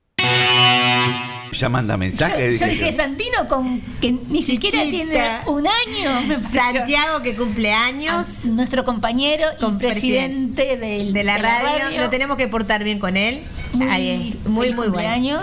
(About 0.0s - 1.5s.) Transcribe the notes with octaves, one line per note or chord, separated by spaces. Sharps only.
B2 F#4